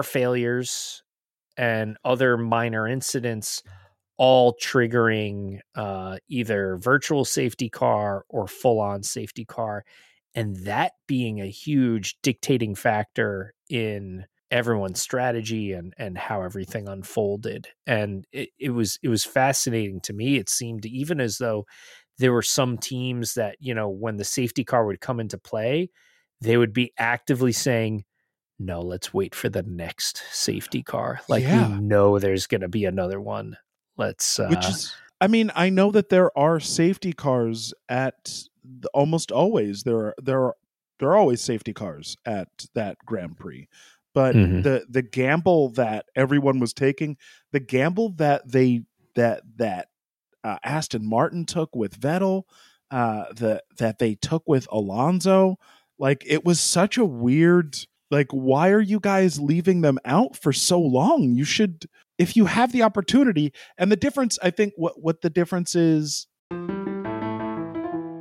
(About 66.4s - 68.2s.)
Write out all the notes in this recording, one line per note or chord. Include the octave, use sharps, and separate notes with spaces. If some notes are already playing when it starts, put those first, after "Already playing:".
F3
G3
G3
A2 A3
A2 A3
A2 A3
E3 E4
E4
F4
E3 E4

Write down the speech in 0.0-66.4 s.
failures and other minor incidents, all triggering uh, either virtual safety car or full on safety car, and that being a huge dictating factor in everyone's strategy and and how everything unfolded. And it, it was it was fascinating to me. It seemed even as though there were some teams that you know when the safety car would come into play they would be actively saying no let's wait for the next safety car. Like Yeah. we know there's going to be another one. Let's uh which is i mean i know that there are safety cars at the, almost always there are there are there are always safety cars at that grand prix but Mhm. the the gamble that everyone was taking the gamble that they that that uh, aston martin took with vettel uh the that they took with alonso like it was such a weird like why are you guys leaving them out for so long you should if you have the opportunity and the difference i think what what the difference is